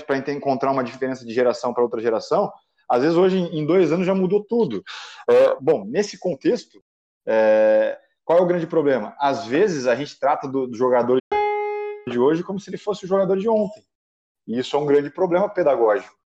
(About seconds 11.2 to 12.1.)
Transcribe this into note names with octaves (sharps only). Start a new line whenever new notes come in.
G#4